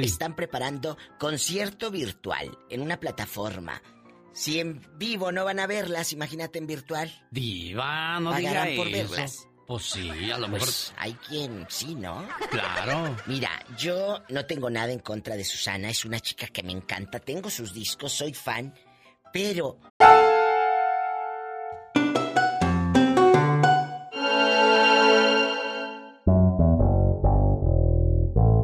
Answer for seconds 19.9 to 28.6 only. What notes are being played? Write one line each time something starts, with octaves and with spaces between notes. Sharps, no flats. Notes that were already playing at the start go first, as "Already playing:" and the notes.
A4 F5 F#5 G#5 A5 E6
D4
E5
F#5
F2
C4
F#4
D3
F#5
A3 C#4 A4 B4 F6 G6
F#2
E2
F#1
G1
E1
A1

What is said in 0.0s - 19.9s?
están preparando concierto virtual en una plataforma. Si en vivo no van a verlas, imagínate en virtual. Diva, no diga Pagarán por eso. verlas. Pues sí, a lo mejor. Pues hay quien sí, ¿no? Claro. Mira, yo no tengo nada en contra de Susana, es una chica que me encanta, tengo sus discos, soy fan, Pero,